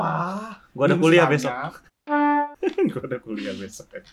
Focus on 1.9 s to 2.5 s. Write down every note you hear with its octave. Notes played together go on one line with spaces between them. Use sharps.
D4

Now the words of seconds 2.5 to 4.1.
Gua ada kuliah besok.